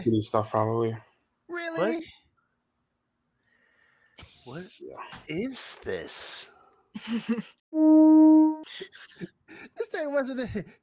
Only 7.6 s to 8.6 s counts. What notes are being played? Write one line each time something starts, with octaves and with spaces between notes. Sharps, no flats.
D#4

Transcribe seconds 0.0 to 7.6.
kitty stuff, probably. Really? What Yeah. is this?